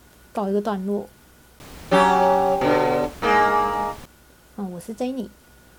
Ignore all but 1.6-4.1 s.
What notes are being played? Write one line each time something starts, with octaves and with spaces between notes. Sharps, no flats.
F#3 C#4 G4
B2 D3
G2 G#3 A#3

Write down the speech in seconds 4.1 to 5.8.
嗯，我是 Jenny，